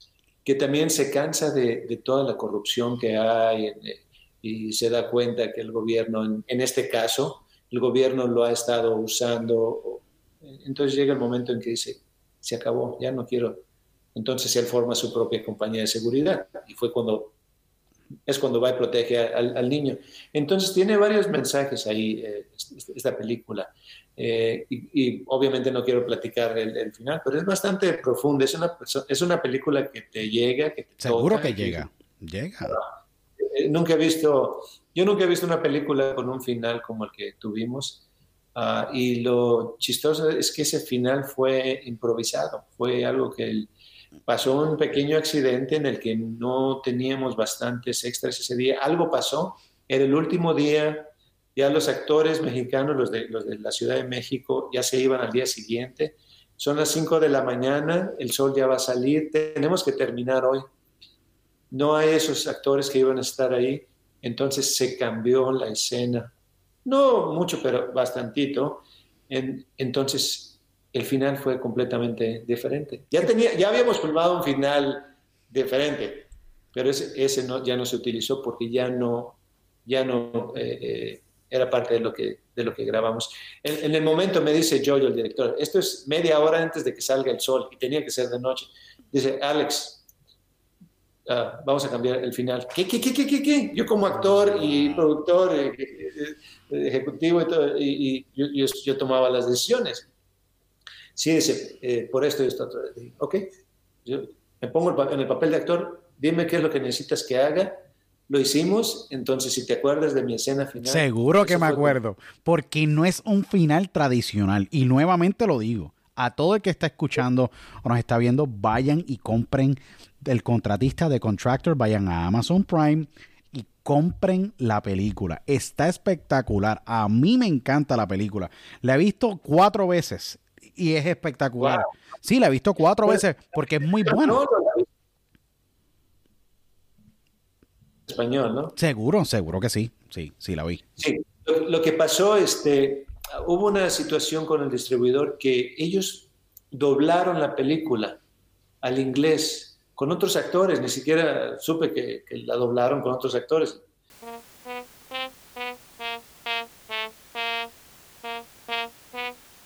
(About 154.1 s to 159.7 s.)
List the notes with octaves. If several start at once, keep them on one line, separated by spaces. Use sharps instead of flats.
A#3
B3
C4
B3
A#3
A#3
A3
A#3
A#3
A#3
B3